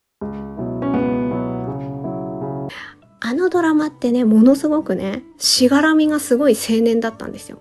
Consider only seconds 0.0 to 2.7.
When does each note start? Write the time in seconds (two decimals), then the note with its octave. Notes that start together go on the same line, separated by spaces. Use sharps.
0.21 C#2
0.57 B2 F#3 E4
0.82 C#4
0.94 C#2 B3
1.31 B2 F#3 E4
1.67 C#3
2.04 F#3 E4
2.41 C#3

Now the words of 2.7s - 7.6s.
あのドラマってね、ものすごくね、しがらみがすごい青年だったんですよ。